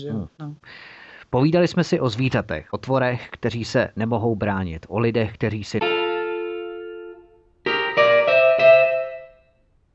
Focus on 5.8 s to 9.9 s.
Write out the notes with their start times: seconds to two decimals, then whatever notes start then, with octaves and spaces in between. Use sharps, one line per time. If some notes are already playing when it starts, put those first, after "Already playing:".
5.81 F4 A4
7.66 G4 A#4
7.97 A#4 D5
8.27 C5 E5
8.59 C5 E5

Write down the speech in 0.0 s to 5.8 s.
Že? No. Povídali jsme si o zvířatech, o tvorech, kteří se nemohou bránit, o lidech, kteří si